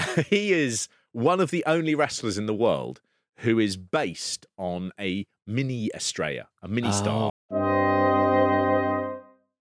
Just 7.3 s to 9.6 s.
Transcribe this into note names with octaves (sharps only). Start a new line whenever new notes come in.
G2 C4 C5 D#5